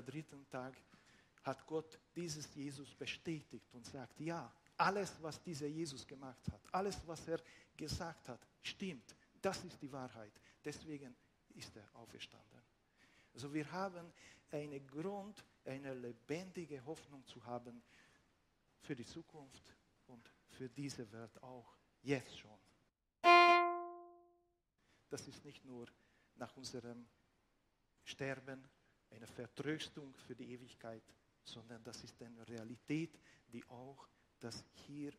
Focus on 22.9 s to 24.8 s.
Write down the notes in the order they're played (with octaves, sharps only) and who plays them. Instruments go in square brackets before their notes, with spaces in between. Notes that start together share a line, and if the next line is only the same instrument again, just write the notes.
[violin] F4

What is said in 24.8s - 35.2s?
Das ist nicht nur nach unserem Sterben eine Vertröstung für die Ewigkeit, sondern das ist eine Realität, die auch das Hier